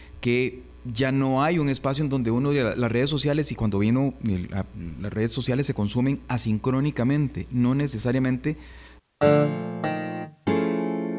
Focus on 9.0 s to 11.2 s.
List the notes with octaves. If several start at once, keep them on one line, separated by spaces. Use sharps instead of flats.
A#2 D3 F3 A3
D#3
F3 A3 C#4 E4 G#4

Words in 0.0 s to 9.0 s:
que ya no hay un espacio en donde uno, las redes sociales y cuando vino, las redes sociales se consumen asincrónicamente, no necesariamente